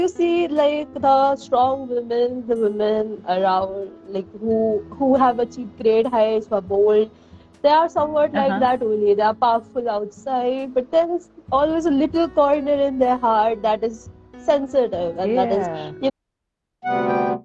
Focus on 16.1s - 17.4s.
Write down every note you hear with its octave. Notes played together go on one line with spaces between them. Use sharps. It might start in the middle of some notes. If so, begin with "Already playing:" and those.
D2 C3 G3 B3 F#5
G5